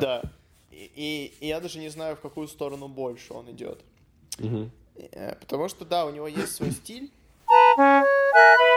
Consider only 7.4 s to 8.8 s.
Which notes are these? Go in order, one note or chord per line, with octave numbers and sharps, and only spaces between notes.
B4 A5 A#5
C#4
C#5
A#4 E5 G#5 F#6
B4 E5 B5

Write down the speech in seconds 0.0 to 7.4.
Да. И, и, и я даже не знаю, в какую сторону больше он идет. Mm-hmm. Потому что, да, у него есть свой стиль,